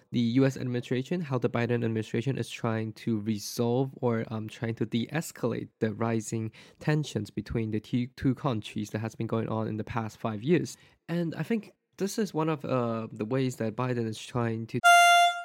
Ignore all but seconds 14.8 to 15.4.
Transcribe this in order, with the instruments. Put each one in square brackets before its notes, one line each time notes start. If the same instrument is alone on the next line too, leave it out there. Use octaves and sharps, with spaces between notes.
[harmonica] F5